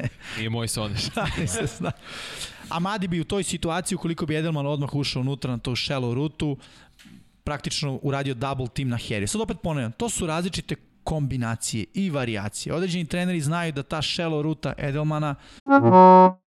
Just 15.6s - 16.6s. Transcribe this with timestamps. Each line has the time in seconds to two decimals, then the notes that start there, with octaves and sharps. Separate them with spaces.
15.69 C#4
15.79 A#2
15.88 F#3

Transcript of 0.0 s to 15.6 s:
I moj soneš. da, A Madi bi u toj situaciji, ukoliko bi Edelman odmah ušao unutra na tu shallow rutu, praktično uradio double team na Harry. Sad opet ponavljam, to su različite kombinacije i variacije. Određeni treneri znaju da ta shallow ruta Edelmana